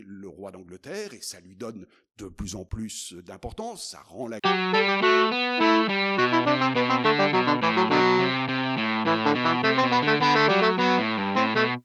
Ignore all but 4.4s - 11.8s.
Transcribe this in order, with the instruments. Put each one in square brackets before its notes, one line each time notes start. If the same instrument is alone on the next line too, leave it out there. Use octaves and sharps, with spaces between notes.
[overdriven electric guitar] F#3 [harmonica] G4
[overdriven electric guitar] G3 [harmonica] A4
[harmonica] G4
[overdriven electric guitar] A3 [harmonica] F#4
[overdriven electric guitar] B3
[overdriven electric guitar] A3 [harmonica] E4
[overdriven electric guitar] G3
[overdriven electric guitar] B2 [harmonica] F#4
[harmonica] E4
[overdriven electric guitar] C3 [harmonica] D4
[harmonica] C4
[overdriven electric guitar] B2 [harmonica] B3
[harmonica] C4
[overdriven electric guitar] D3 [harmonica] A3
[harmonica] G3
[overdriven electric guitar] B2 [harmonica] F#3
[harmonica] D3
[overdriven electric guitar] A2 [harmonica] E3
[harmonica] F#3
[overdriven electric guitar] B2 [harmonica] D3 F#3
[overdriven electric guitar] C3
C3
A2
[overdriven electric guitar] A2 [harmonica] E3
[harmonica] D3
[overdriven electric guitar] B2
[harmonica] E3
[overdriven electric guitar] C3 [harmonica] A3
[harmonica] C4
[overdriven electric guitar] B2
[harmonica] B3
[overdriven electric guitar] D3 [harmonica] A3
[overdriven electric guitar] D3 [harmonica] B3
[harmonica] A3
[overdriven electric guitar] F#3 [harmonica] G3
[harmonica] A3
[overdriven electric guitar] F#3 [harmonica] B3
[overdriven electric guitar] A2
G2
[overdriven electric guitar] A2 [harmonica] C4
[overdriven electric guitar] B2 [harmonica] A3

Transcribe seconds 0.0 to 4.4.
le roi d'Angleterre, et ça lui donne de plus en plus d'importance, ça rend la